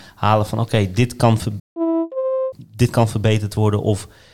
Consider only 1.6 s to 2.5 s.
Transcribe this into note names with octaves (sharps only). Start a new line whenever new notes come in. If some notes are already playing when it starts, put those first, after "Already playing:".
E4
C5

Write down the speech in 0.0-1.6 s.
halen van oké, dit, kan